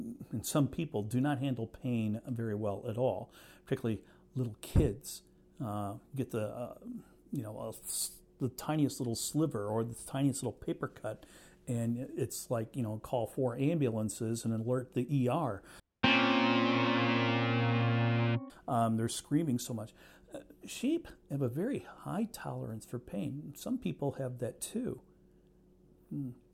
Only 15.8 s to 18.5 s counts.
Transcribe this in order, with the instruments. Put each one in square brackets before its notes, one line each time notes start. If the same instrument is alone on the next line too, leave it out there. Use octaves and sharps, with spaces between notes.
[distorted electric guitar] A#2 [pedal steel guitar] C4 C#4